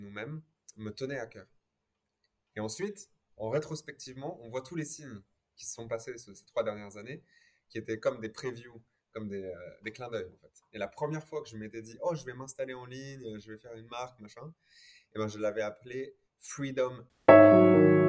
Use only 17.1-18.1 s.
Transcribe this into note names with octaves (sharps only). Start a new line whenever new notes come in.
G#2 C#5 E5
F#3
D#3